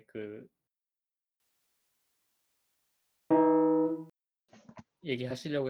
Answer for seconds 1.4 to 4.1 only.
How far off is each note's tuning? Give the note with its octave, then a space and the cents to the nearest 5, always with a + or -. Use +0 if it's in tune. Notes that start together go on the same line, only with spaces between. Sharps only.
E3 -20 D#4 +10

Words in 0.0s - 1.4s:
그